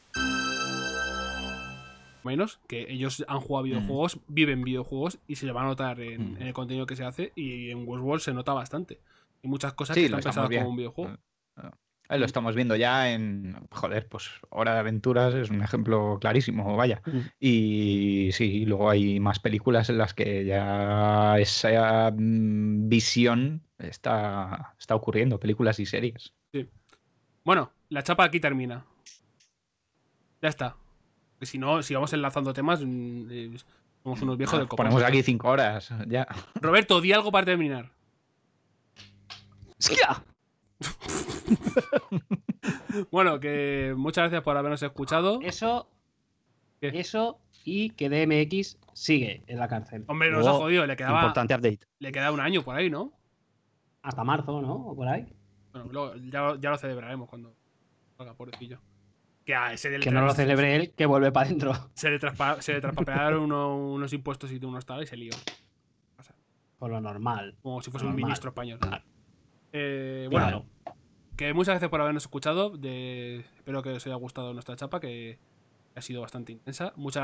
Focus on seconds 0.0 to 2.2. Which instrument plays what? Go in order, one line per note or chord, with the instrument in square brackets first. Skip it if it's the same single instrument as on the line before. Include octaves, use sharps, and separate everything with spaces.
[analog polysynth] C2 E6 G6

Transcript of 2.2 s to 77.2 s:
menos, que ellos han jugado videojuegos, viven videojuegos y se le va a notar en, Mm. en el contenido que se hace. Y en Westworld se nota bastante. Y muchas cosas Sí, que están pensadas como un videojuego. Eh, Lo estamos viendo ya en, joder, pues Hora de Aventuras es un ejemplo clarísimo, vaya. Mm. Y sí, luego hay más películas en las que ya esa mm, visión está, está ocurriendo, películas y series. Bueno, la chapa aquí termina. Ya está. Que si no, si vamos enlazando temas, mm, eh, somos unos viejos del copón. Ponemos aquí cinco horas, ya. Roberto, di algo para terminar. ¡Hostia! Bueno, que muchas gracias por habernos escuchado. Eso, ¿Qué? eso y que DMX sigue en la cárcel. Hombre, nos ha jodido, le quedaba, Importante update. le quedaba un año por ahí, ¿no? Hasta marzo, ¿no? O por ahí. Bueno, luego ya, ya lo celebraremos cuando salga, pobrecillo. Que a ese del Que no lo celebre él, que vuelve para adentro. Se le, traspa- se le traspapearon uno- unos impuestos y unos tal y se lió. Por lo normal. Como si fuese un Normal. ministro español. Claro. Eh, bueno, Claro. Que muchas gracias por habernos escuchado. De... Espero que os haya gustado nuestra chapa, que ha sido bastante intensa. Muchas